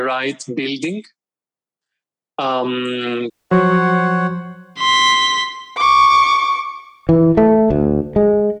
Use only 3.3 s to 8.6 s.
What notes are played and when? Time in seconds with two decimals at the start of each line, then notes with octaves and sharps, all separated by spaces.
3.51 F3 F#3 C5 C#5 F#5
4.78 C6 B6
5.77 C#6 D6
7.09 E3
7.37 A3
7.70 D2
8.16 G#3